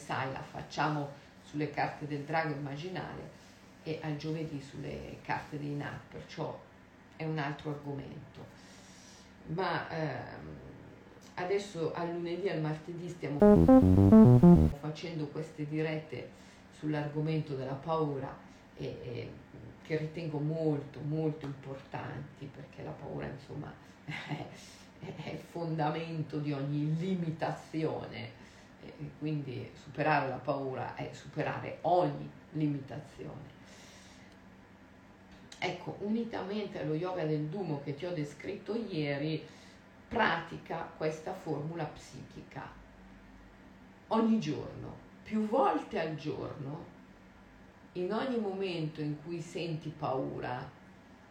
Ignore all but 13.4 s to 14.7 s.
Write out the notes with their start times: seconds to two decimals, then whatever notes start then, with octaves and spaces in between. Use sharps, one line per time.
13.41 G#3
13.56 E2
13.68 C4
13.82 F#2
13.97 G2
14.12 A3
14.25 B2
14.43 F3
14.56 D#2